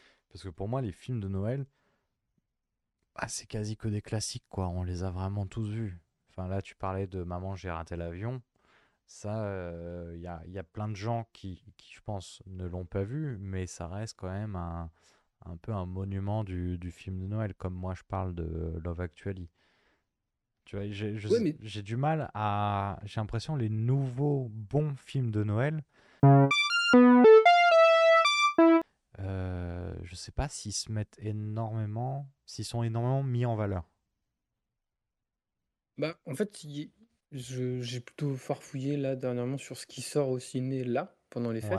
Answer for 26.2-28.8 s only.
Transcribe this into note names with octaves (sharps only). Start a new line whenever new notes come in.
C#3
D6
F6
B3
A4
F5
E5
D6
E4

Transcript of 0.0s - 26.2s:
parce que pour moi, les films de Noël, bah, c'est quasi que des classiques, quoi. On les a vraiment tous vus. Enfin, là, tu parlais de Maman, j'ai raté l'avion. Ça, il y a, y a plein de gens qui, qui, je pense, ne l'ont pas vu, mais ça reste quand même un, un peu un monument du, du film de Noël, comme moi, je parle de Love Actually. Tu vois, j'ai Ouais, mais- du mal à. J'ai l'impression les nouveaux bons films de Noël,